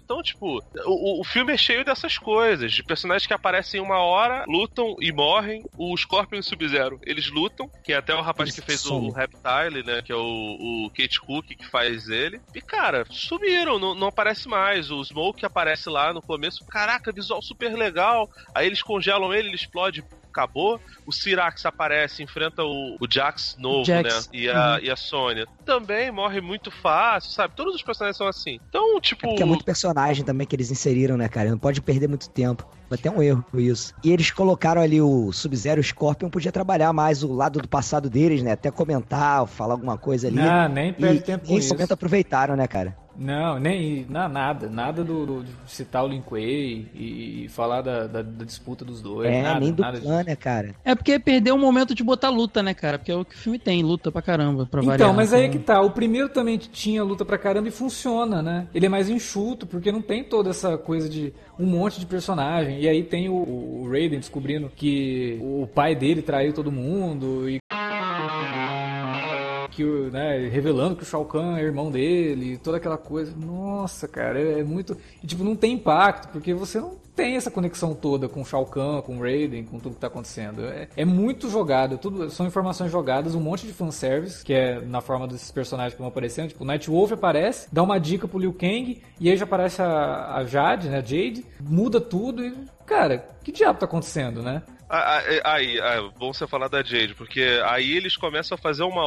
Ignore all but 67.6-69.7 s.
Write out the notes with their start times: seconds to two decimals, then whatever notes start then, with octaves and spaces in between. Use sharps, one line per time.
67.72 G#3
67.91 G#3
68.00 F#3
68.10 F3
68.18 D#3
68.29 D#3
68.40 C#3
68.53 C3
68.66 C#3
69.03 C3
69.13 C#3
69.22 D#3
69.32 C#3